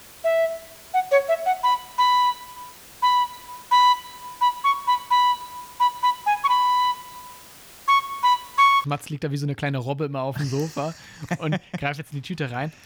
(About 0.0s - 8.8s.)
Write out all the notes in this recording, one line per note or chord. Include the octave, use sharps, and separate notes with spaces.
E5
F#5
C#5
E5
F#5
B5
B5
B5
B5
B5
C#6
B5
B5
B5
B5
G#5
C#6
B5
C#6
B5
C#6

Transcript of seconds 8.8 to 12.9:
Mats liegt da wie so eine kleine Robbe immer auf dem Sofa und greift jetzt in die Tüte rein.